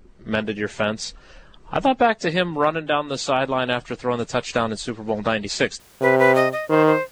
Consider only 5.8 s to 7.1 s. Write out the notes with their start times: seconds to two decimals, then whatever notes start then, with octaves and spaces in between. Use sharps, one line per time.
6.02 C3 B4
6.19 B4
6.35 D#5
6.52 D#5
6.69 D#3 C5
6.87 C5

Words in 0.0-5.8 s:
mended your fence. I thought back to him running down the sideline after throwing the touchdown in Super Bowl '96.